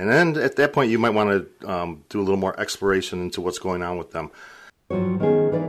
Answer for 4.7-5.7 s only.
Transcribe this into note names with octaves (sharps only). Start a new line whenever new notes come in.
G2 F3 F#3 F#4 C#5
D#3 B3 C#4 G#4
E3 D#4 B4 D5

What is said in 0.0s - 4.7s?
And then at that point, you might want to um, do a little more exploration into what's going on with them.